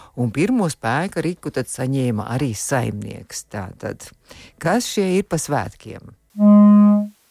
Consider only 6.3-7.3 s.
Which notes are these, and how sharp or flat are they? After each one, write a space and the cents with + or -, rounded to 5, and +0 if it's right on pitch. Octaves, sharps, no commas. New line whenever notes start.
G#3 -5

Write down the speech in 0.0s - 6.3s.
un pirmo spēka riku tad saņēma arī saimnieks. Tātad, kas šie ir pa svētkiem?